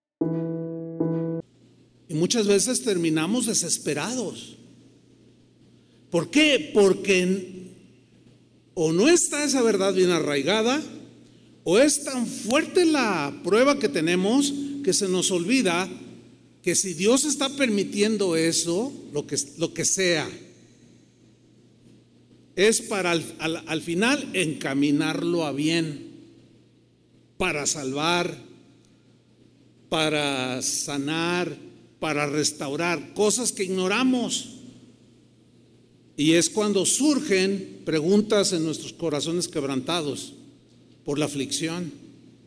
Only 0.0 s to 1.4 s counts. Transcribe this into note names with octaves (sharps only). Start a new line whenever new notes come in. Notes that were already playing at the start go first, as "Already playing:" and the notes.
E3
E3